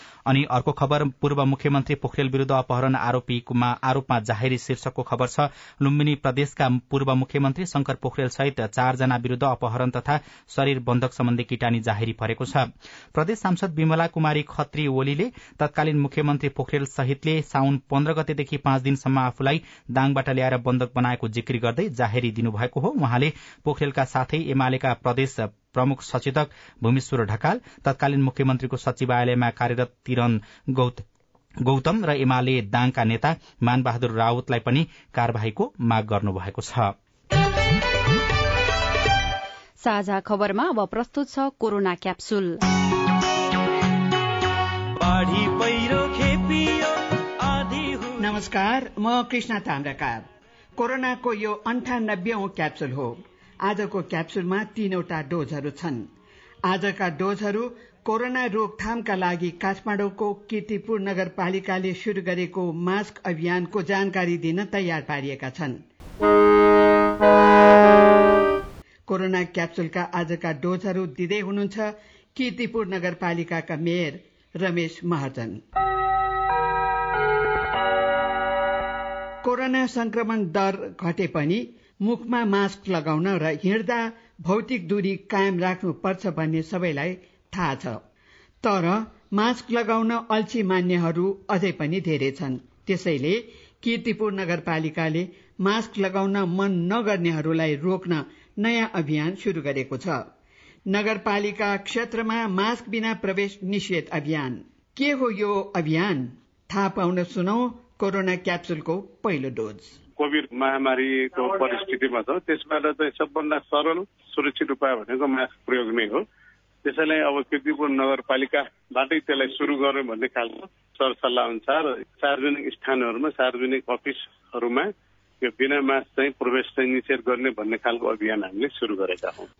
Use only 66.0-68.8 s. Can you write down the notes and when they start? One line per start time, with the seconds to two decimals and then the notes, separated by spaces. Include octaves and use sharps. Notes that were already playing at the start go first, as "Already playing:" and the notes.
66.20 G#3 D#4
67.21 G#3 D#4 B4
67.82 D4 D#4 G4